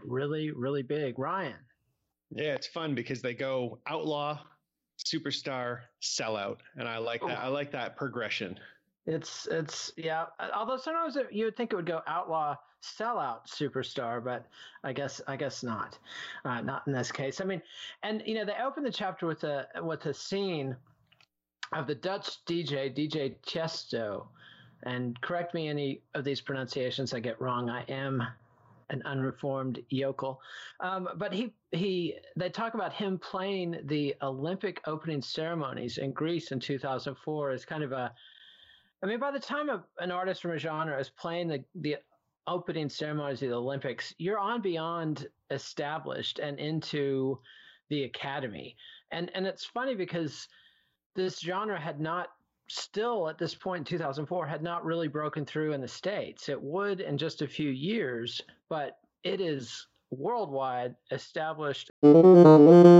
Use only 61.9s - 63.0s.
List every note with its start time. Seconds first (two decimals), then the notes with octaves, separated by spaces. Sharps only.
62.03 D3
62.14 E3
62.23 F#3
62.34 F3
62.44 D#3
62.57 D3
62.67 E3
62.71 F3
62.84 F3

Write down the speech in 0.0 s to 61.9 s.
really, really big. Ryan. Yeah, it's fun because they go outlaw, superstar, sellout, and I like that. I like that progression. It's it's yeah. Although sometimes it, you would think it would go outlaw, sellout, superstar, but I guess I guess not. Uh, not in this case. I mean, and you know they open the chapter with a with a scene of the Dutch DJ DJ Tiesto and correct me any of these pronunciations I get wrong. I am an unreformed yokel. Um, but he he they talk about him playing the Olympic opening ceremonies in Greece in 2004 as kind of a. I mean, by the time a, an artist from a genre is playing the the opening ceremonies of the Olympics, you're on beyond established and into the academy. And and it's funny because this genre had not still at this point in 2004 had not really broken through in the states it would in just a few years but it is worldwide established